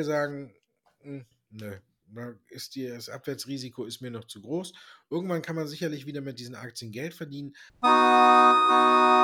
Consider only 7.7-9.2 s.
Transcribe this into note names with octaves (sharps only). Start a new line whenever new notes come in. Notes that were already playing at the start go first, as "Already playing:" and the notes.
B3 D#4 F#4 D#6
B3 D#4 F#4